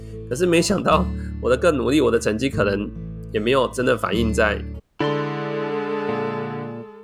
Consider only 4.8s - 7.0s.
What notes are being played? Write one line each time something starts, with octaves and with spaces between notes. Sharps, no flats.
D3 G#3 E4 A4 D5 C6
A#2